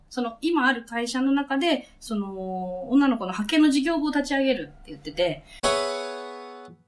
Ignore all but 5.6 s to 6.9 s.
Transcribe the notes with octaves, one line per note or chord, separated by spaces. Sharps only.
B3 G#4 B4 C#5 E5 F#5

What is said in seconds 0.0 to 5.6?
その、今ある会社の中で、その、女の子の派遣の事業部を立ち上げるって言ってて、